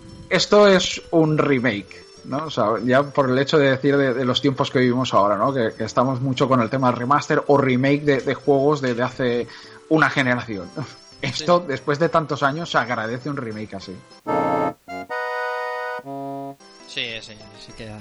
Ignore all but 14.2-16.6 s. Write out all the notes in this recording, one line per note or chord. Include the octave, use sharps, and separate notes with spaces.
F2 A#2 C#3 A#3 D#4 A4
F#2 F5 F6
B4 D#5 F#5 A#5
C#3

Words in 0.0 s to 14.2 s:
Esto es un remake, ¿no? O sea, ya por el hecho de decir de, de los tiempos que vivimos ahora, ¿no? Que, que estamos mucho con el tema remaster o remake de, de juegos de, de hace una generación. Esto, después de tantos años, se agradece un remake así.